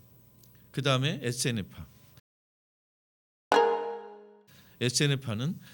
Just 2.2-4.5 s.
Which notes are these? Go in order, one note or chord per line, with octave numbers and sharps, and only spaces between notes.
G#3 G#4 A#4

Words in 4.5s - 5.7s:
SNF파는